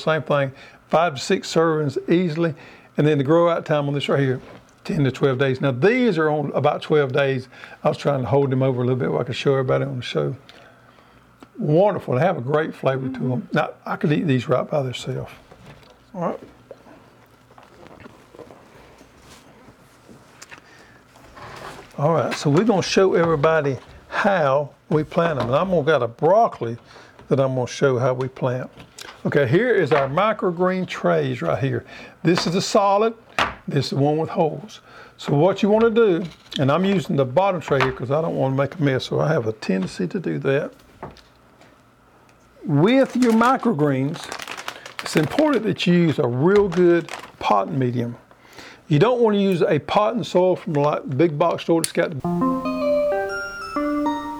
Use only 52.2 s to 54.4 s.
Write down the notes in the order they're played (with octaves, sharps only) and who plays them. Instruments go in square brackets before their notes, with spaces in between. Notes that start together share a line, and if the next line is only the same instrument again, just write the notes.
[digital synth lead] F3
C4
D#5
D5
G4
F6
E6
D4
A#5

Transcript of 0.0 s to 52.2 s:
Same thing, five to six servings easily. And then the grow out time on this right here, 10 to 12 days. Now these are on about 12 days. I was trying to hold them over a little bit where I could show everybody on the show. Wonderful. They have a great flavor to them. Now I could eat these right by themselves. All right. All right, so we're gonna show everybody how we plant them. And I'm gonna got a broccoli that I'm gonna show how we plant. Okay, here is our microgreen trays right here. This is the solid, this is the one with holes. So what you wanna do, and I'm using the bottom tray here because I don't wanna make a mess, so I have a tendency to do that. With your microgreens, it's important that you use a real good potting medium. You don't want to use a potting soil from like big box store that's got